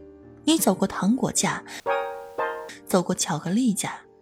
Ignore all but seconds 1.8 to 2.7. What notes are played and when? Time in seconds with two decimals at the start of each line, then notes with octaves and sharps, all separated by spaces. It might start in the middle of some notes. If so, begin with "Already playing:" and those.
1.86 A#4 C#5 G5 G#5 D#6
2.38 A#4 C5 D#5 A5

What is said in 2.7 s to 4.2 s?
走过巧克力架。